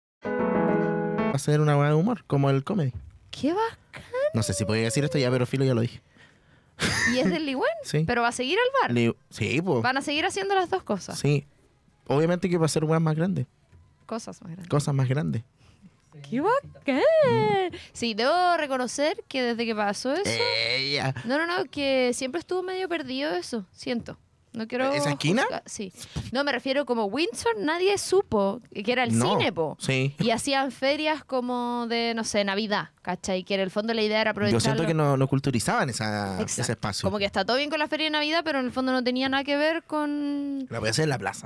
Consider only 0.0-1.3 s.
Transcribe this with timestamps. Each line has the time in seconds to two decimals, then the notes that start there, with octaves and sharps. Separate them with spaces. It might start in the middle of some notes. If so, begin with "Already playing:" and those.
0.25 G#3 B3
0.39 F#3 A3
0.55 E3 G#3
0.68 E3 G#3
1.18 A3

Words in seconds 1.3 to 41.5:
a ser una hueá de humor, como el comedy. ¡Qué bacán! No sé si podía decir esto ya, pero Filo ya lo dije. Y es del Ligüen, Sí. pero va a seguir al bar. Li- sí, pues. Van a seguir haciendo las dos cosas. Sí. Obviamente que va a ser hueás más grandes, Cosas más grandes. cosas más grandes. ¡Qué bacán! Sí, debo reconocer que desde que pasó eso... Ella. No, no, no, que siempre estuvo medio perdido eso, siento. No quiero... ¿Esa esquina? juzgar- Sí. No, me refiero como Windsor, nadie supo que era el No, cine, po. sí. Y hacían ferias como de, no sé, Navidad, ¿cachai? Que en el fondo la idea era aprovechar... Yo siento que no, no culturizaban esa, ese espacio. Como que está todo bien con la feria de Navidad, pero en el fondo no tenía nada que ver con, La voy a hacer en la plaza.